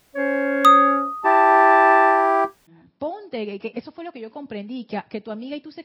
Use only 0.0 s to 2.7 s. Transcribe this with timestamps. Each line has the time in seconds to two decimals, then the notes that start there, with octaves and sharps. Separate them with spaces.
0.16 C#4 C5 C#5
0.65 D#6
1.25 E4 G4 A5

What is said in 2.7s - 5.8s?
Ponte, que, eso fue lo que yo comprendí, que, que, tu amiga y tú se